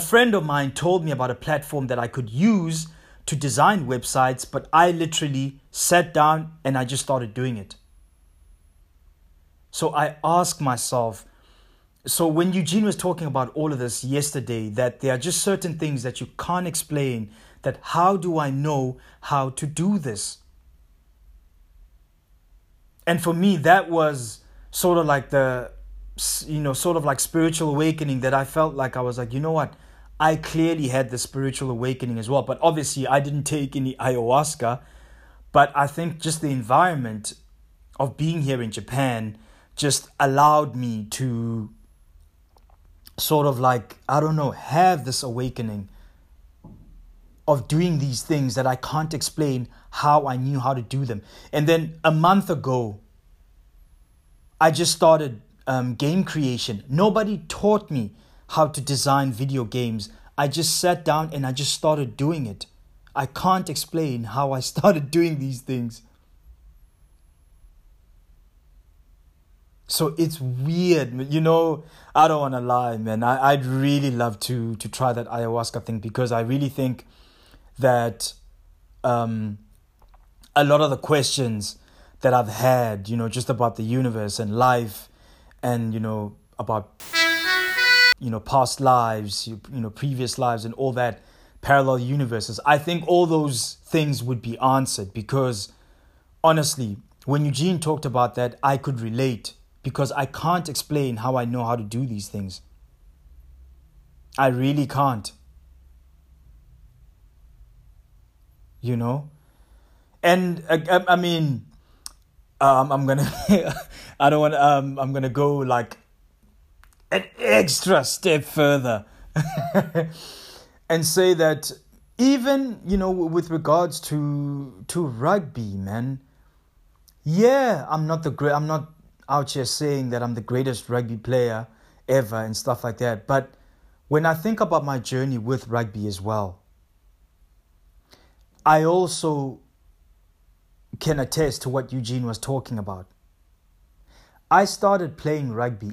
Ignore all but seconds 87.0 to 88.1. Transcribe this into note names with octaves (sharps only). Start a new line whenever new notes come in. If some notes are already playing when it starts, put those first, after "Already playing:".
E4
F#4
B4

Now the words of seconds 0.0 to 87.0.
friend of mine told me about a platform that I could use to design websites, but I literally sat down and I just started doing it. So I asked myself, so when Eugene was talking about all of this yesterday, that there are just certain things that you can't explain, that how do I know how to do this? and for me that was sort of like the you know sort of like spiritual awakening that i felt like i was like you know what i clearly had the spiritual awakening as well but obviously i didn't take any ayahuasca but i think just the environment of being here in japan just allowed me to sort of like i don't know have this awakening of doing these things that I can't explain how I knew how to do them. And then a month ago, I just started um, game creation. Nobody taught me how to design video games. I just sat down and I just started doing it. I can't explain how I started doing these things. So it's weird, you know. I don't want to lie, man. I, I'd really love to to try that ayahuasca thing because I really think that um, a lot of the questions that I've had, you know, just about the universe and life, and you know about